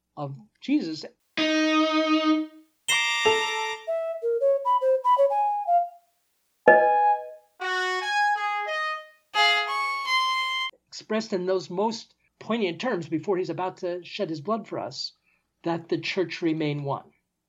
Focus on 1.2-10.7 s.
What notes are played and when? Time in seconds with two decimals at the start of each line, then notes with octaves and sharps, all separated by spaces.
1.38 D#4
2.88 A#5 D6 C7 E7 G7
3.25 A4 F7
3.87 E5
4.22 A#4
4.40 C#5
4.65 B5
4.81 C5
5.04 B5
5.18 C#5
5.30 G#5
5.67 F5
6.68 B4 D#5 G#5
7.60 F#4
8.02 G#5
8.36 G#4
8.67 D#5
9.34 G#4 F5
9.68 C#6
10.07 C6